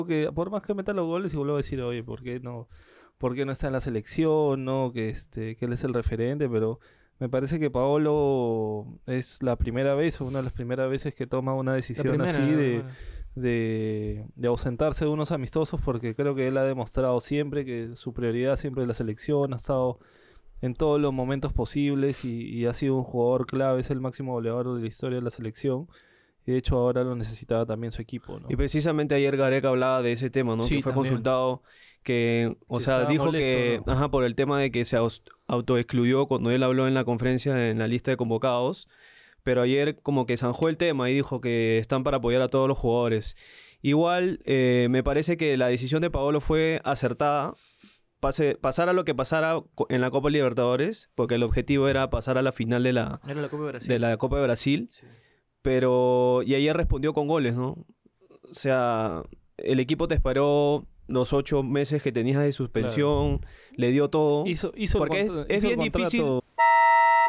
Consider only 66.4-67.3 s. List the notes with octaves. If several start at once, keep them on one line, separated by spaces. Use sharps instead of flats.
E5 A#5